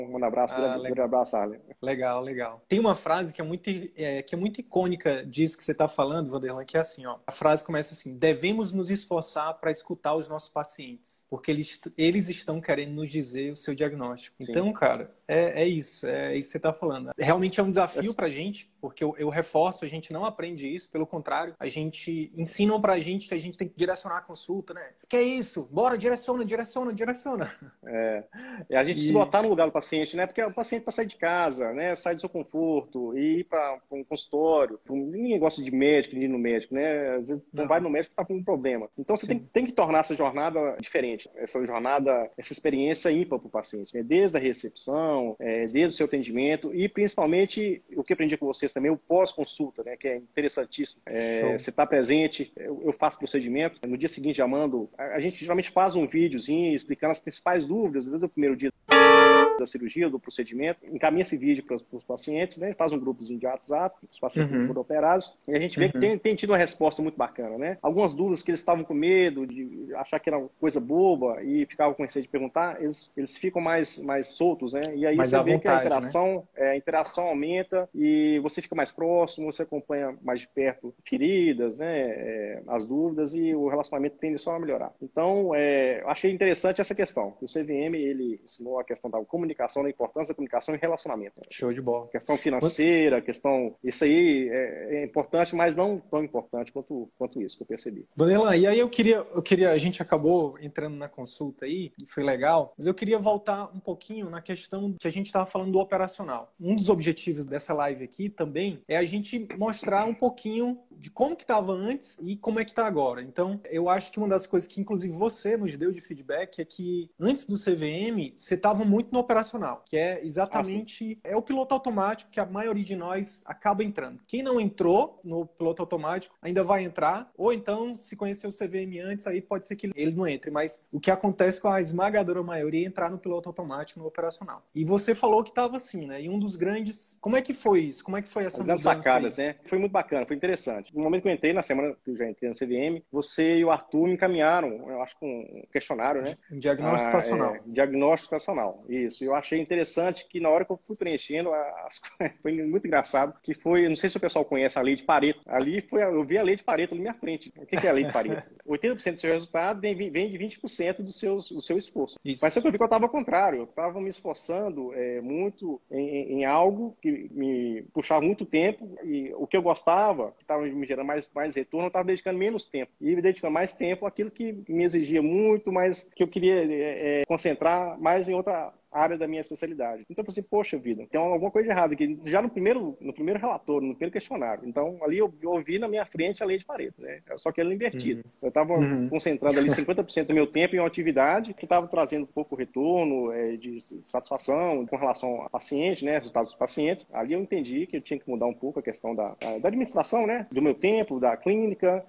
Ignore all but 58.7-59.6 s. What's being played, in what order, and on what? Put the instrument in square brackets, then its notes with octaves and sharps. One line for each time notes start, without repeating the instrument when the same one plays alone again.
[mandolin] C#4 [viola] A4 [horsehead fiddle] A#4 [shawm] D5